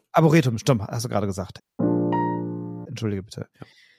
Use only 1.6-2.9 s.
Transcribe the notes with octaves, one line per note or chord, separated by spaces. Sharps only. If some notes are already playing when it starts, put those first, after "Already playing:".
A#2 F3 G#3 D4
A#5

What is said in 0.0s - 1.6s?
Arboretum, stimmt, hast du gerade gesagt.